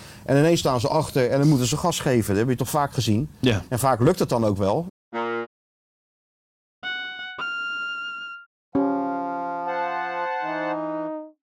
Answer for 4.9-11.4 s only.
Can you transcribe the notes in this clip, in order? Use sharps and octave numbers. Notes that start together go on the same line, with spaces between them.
A#2
F#5
F6
F3 C#4 G4 F5
C5 F#5 A5
E3 D#4